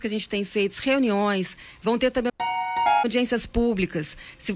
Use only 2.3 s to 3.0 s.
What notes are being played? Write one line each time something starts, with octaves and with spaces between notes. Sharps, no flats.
F#5 A#5
A#5
F5 G#5